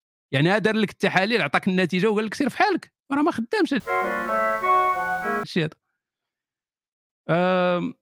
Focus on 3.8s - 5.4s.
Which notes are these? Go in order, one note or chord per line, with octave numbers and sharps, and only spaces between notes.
F#4 A#4 C#5 E5 C6
F3 G3 A#3 C#4 D4 F4
A3 C#5 E5
D#4 F#4 F#5 C#6
F3 F#5
D#3 G#3 A#3 C#4 E4 G#4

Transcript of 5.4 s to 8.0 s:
الشيء هذا.